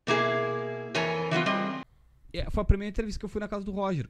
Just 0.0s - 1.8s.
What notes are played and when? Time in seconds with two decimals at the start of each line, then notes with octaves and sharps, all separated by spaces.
0.07 B2 A#3 E4 G#4
0.94 F2 E3 A#4 C#5 G#5
1.31 E3 F#3 B3 F4
1.46 G3 C4 G#4 D#5